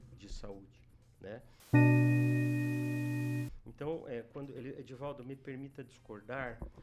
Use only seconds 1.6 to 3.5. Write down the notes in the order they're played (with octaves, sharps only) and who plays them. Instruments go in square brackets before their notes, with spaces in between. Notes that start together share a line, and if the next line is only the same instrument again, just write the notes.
[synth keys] B2 D4 A#6 D#7